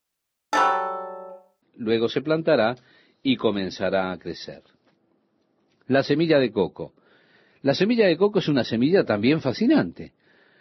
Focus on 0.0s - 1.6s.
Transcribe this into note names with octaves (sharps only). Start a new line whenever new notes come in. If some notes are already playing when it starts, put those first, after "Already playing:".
F#3 G3 A4